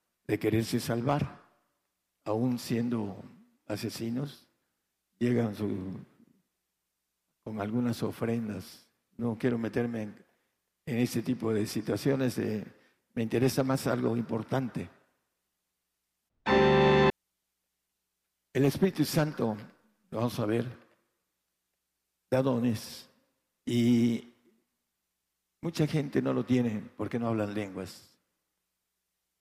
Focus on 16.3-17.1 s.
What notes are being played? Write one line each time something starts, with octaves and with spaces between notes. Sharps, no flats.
D2 D3 G3 C4 A5